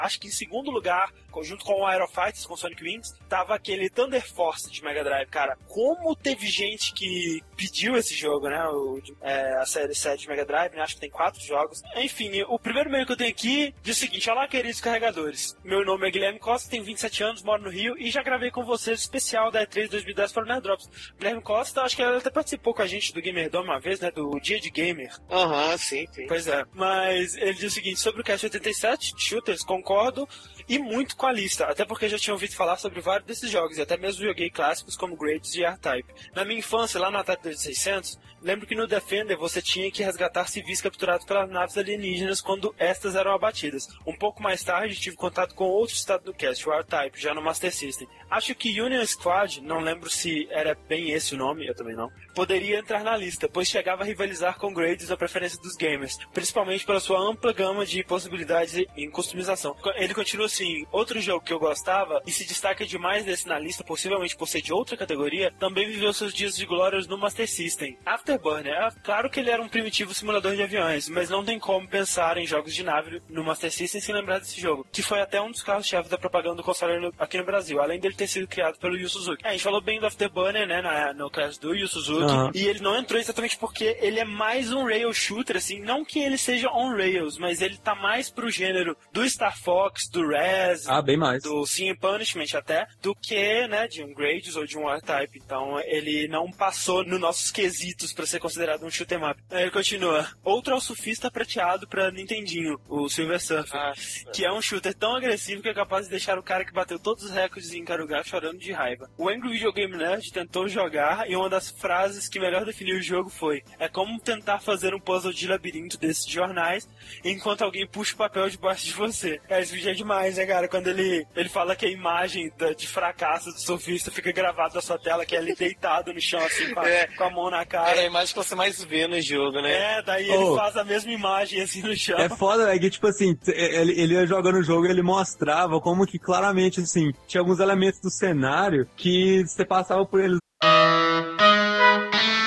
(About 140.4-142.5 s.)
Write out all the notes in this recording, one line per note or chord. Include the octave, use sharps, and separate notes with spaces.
E3 D#5
G#3 D#5
B4
G#3
A3